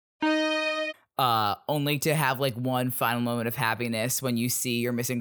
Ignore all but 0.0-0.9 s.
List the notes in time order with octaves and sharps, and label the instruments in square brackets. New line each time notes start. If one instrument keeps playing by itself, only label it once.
[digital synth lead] D#4 [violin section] D#5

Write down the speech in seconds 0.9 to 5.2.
uh, only to have like one final moment of happiness when you see your missing